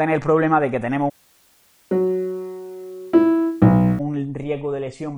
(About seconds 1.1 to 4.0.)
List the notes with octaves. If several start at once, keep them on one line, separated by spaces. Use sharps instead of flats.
F#3
E4
B1